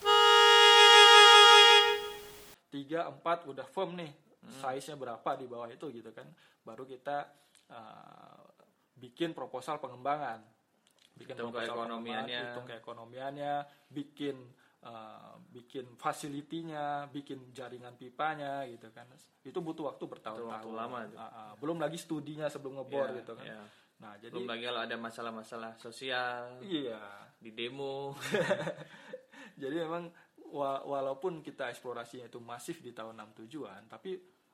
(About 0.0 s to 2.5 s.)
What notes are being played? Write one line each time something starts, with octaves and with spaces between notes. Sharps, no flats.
G#4 A#4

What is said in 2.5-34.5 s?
tiga, empat, udah firm nih. Hmm. Size-nya berapa di bawah itu gitu kan. Baru kita uh, bikin proposal pengembangan. Bikin Hitung proposal keekonomiannya. hitung keekonomiannya, bikin uh, bikin fasilitinya, bikin jaringan pipanya gitu kan. Itu butuh waktu bertahun-tahun. waktu lama itu. Ah, ah. belum lagi studinya sebelum ngebor Iya, gitu kan. iya. Nah, jadi Belum lagi kalau ada masalah-masalah sosial iya. di demo. Jadi memang wa- walaupun kita eksplorasinya itu masif di tahun 67-an, tapi